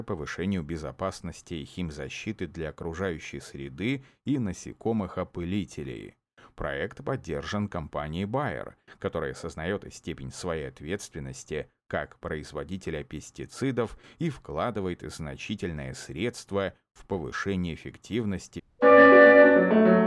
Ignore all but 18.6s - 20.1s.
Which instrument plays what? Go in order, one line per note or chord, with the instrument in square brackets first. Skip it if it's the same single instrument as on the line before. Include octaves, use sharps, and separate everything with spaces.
[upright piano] C#4 [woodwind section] B4 D5
[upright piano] C#4
F#4
C#4
D4
F#3
A3
F#3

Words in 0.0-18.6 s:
повышению безопасности химзащиты для окружающей среды и насекомых-опылителей. Проект поддержан компанией Bayer, которая осознает степень своей ответственности как производителя пестицидов и вкладывает значительные средства в повышение эффективности,